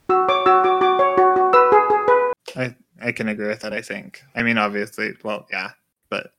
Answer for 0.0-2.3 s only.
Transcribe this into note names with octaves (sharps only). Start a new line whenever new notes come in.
F#4 E6
C#5 D6
F#4 E6
F#4 D6
F#4 D6
C#5
F#4
F#4
B4 E6
G#4
G#4
B4